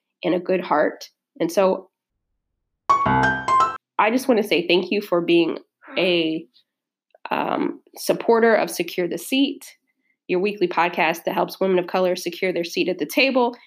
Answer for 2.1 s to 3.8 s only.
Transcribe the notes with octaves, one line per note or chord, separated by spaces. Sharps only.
C#6
C2
G6
C6
E6